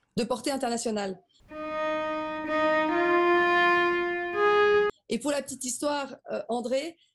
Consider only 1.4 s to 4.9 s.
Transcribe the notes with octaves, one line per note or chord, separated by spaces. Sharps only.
D#4
D#4
F4
G#4